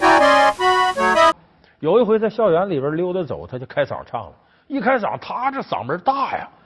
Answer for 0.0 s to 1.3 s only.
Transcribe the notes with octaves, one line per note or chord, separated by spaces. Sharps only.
E4 F#4 D5 G5 G#5 A#5
C#4 D5 D#5 G#5 C6
F#4 B5
F#3 A3 C#5
E4 D#5 E5 B5 D#6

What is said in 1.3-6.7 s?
有一回在校园里边溜达走，他就开嗓唱了。一开嗓，他这嗓门大呀！